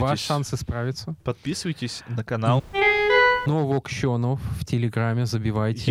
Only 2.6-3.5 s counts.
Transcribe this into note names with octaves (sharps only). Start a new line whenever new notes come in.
G4
G#4
B4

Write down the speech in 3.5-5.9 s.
Новокщенов в Телеграме забивайте.